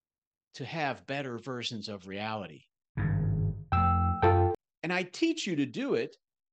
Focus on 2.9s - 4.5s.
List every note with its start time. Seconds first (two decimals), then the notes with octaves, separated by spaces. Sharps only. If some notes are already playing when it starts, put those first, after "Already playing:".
2.97 G#1 G2 C#3
3.72 F2 A3 G5 E6
4.22 F#2 F4 A4 G5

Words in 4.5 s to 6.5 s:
And I teach you to do it